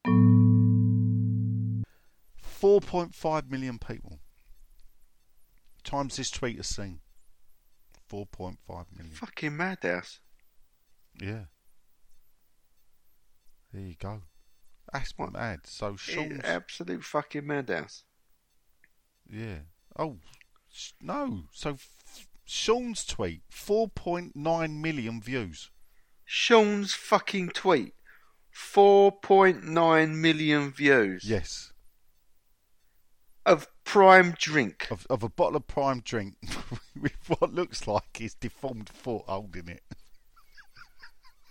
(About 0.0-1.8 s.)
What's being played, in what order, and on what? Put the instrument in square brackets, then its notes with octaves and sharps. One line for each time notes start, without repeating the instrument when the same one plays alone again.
[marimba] A2 F#3 B3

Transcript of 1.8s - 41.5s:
4.5 million people. Times this tweet has seen. 4.5 million. Fucking madhouse. Yeah. There you go. That's my mad. So Sean's. Absolute fucking madhouse. Yeah. Oh, no. So f- Sean's tweet, 4.9 million views. Sean's fucking tweet. 4.9 million views Yes. of prime drink. Of, of a bottle of prime drink with what looks like his deformed foot holding it.